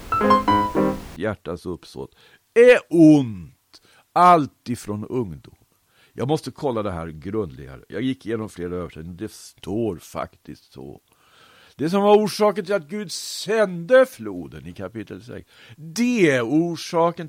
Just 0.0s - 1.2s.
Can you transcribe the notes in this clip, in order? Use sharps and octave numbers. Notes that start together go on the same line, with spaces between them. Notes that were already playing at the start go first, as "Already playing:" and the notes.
E6
G#3 C4
C6
G#2 B5
D#3 G3 C4